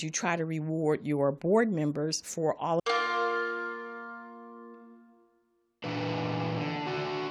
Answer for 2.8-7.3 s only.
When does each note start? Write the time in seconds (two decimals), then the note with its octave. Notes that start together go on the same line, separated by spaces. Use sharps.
2.86 A#3 F4
5.84 A#2 E3 D4 B4
6.58 D3
6.87 D4 F#4